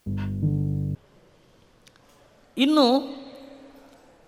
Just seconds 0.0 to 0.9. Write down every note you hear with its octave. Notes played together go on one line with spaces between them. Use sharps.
G1
D3